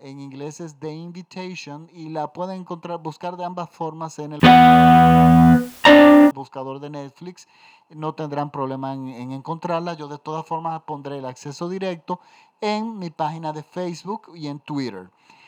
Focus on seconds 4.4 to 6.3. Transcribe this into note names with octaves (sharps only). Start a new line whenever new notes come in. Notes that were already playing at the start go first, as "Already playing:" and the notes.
E2 B3 D#4 F#5
C4 D4 D5 A#5